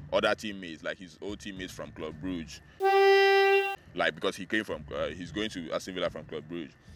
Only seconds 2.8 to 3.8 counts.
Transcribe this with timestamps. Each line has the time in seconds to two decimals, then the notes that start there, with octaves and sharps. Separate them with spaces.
2.82 G4